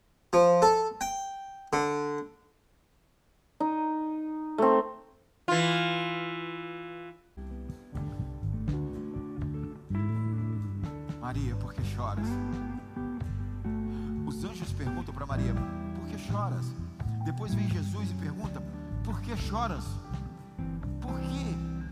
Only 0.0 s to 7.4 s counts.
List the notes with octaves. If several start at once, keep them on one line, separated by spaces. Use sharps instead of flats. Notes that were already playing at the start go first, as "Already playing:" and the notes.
F3
A4
G5
D3
D#4
A3 C4
E3 F4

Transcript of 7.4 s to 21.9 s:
Maria, por que choras? Os anjos perguntam para Maria, por que choras? Depois vem Jesus e pergunta, por que choras? Por quê?